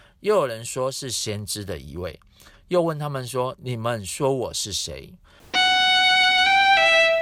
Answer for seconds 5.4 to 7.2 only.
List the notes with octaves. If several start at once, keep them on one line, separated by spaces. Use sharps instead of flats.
F#5
G5
E5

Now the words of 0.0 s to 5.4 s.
又有人说是先知的一位。”又问他们说：“你们说我是谁？”